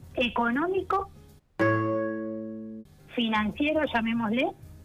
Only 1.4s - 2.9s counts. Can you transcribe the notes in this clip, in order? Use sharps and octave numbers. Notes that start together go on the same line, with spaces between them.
A2 C#5